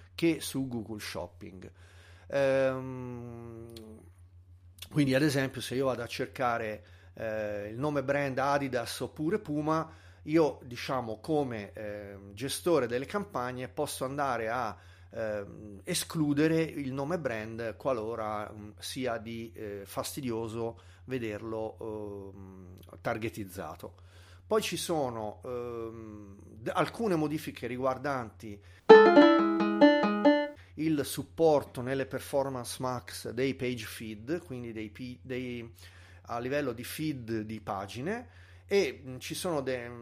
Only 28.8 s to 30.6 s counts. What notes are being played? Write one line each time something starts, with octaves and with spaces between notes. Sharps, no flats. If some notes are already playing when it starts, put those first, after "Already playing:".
G#3 A3 A4
F4
D4
E4
G#3
G#3
D4
G#3
D4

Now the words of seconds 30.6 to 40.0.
il supporto nelle performance max dei page feed, quindi dei, dei, a livello di feed di pagine e ci sono, de,